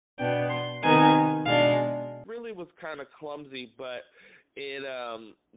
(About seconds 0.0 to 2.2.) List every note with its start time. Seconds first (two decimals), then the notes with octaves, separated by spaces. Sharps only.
0.19 B2 B3 D4 G5
0.50 C6
0.82 C3 D#3 B3 D#4 G#5
1.45 B2 G#3 D4 F5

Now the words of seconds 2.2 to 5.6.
really was kind of clumsy, but it um